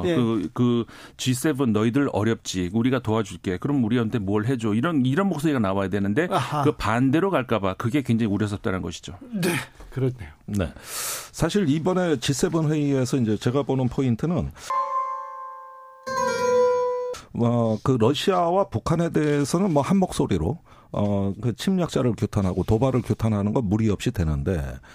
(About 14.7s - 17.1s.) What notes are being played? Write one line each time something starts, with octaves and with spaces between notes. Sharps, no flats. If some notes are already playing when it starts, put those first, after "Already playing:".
Already playing: C5 C#5 A5 C6
C5
B4
A#4
B4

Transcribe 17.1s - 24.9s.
어그 러시아와 북한에 대해서는 뭐 한 목소리로 어, 그 침략자를 규탄하고 도발을 규탄하는 건 무리 없이 되는데